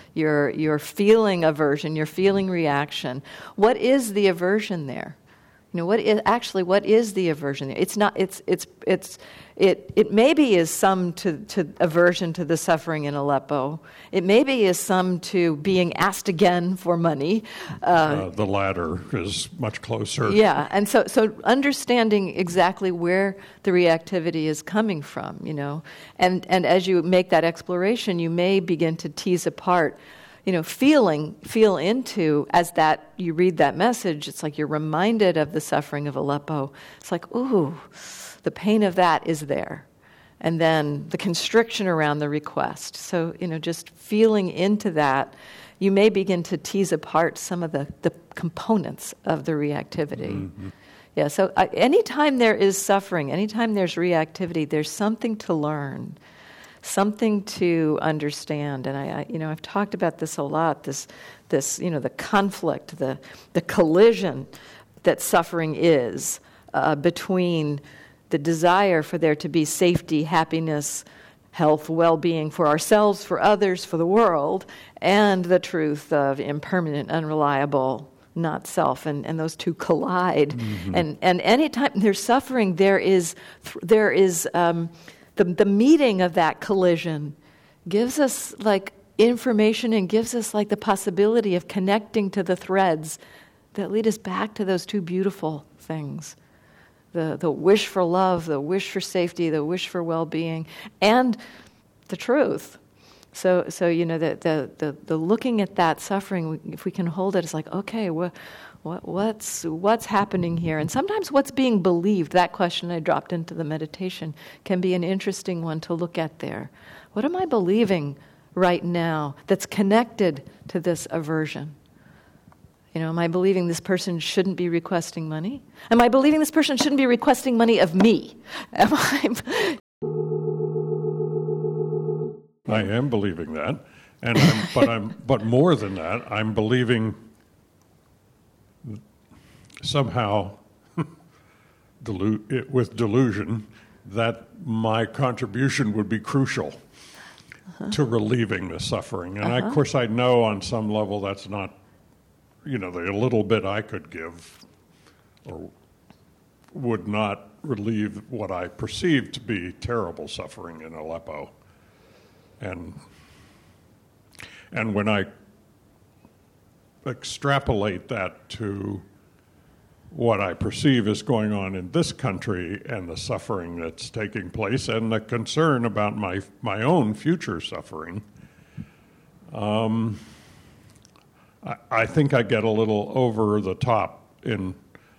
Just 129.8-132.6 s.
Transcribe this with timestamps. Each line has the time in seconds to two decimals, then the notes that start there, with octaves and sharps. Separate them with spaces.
130.02 D#3 A#3 F#4 G#4 A4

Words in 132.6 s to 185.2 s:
I am believing that, and I'm, but I'm but more than that, I'm believing somehow delu- with delusion that my contribution would be crucial uh-huh. to relieving the suffering. And uh-huh. I, of course, I know on some level that's not, you know, the little bit I could give or would not relieve what I perceive to be terrible suffering in Aleppo. And and when I extrapolate that to what I perceive is going on in this country and the suffering that's taking place and the concern about my, my own future suffering, um, I, I think I get a little over the top in